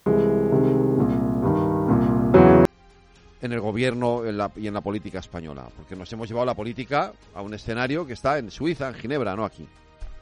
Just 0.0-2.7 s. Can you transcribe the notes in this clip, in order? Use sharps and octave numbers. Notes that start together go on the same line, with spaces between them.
C2 C3 E3 G#3
C2 C3 D#3
C2 A#2
G2 D#3
C2 A#2
E2 C#3 E3 F#3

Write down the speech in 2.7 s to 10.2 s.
en el gobierno y en la política española. Porque nos hemos llevado la política a un escenario que está en Suiza, en Ginebra, no aquí.